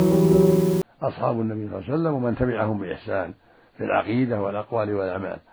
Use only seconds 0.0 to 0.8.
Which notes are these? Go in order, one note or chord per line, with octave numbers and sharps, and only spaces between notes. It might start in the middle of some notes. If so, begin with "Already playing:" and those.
Already playing: E3 F#3
G3
F#3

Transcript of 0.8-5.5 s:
أصحاب النبي صلى الله عليه وسلم ومن تبعهم بإحسان في العقيدة والأقوال والأعمال.